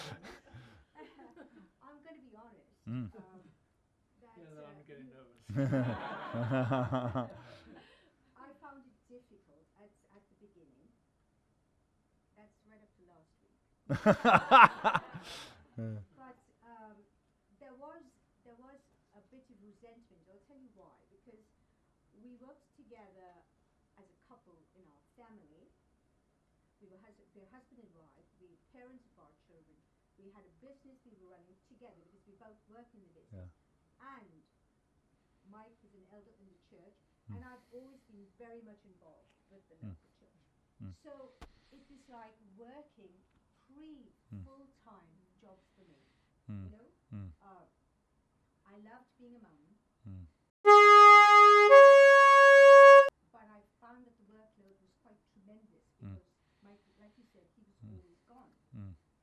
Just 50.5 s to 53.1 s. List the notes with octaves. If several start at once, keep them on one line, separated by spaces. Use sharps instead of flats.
G#4
C#5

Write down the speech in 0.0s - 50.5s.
going to be honest. Mm. Um, that, Yeah, no, uh, I'm getting nervous. I found it difficult at, at the beginning. That's right up to last week. But um, there was there was a bit of resentment. I'll tell you why. Because we worked together as a couple in our family. We were, hus- we were husband and wife. We were parents of our children. We had a business we were running together work in the business. And Mike is an elder in the church, and I've always been very much involved with the Mm. local church. Mm. So it was like working three Mm. full-time jobs for me. Mm. You know, Mm. uh, I loved being a mum, Mm.